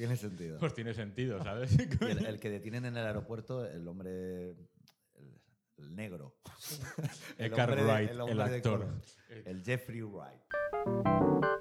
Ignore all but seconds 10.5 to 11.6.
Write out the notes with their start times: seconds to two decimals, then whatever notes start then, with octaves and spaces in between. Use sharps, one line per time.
10.51 D5 G6
10.73 G#4 F5
10.86 A#2 G3
11.05 C2 G2 E3 E5 G5 C6
11.21 D3 D#3 F#3 B3 C#4
11.42 G4 A4 D5 C6 F#6 G6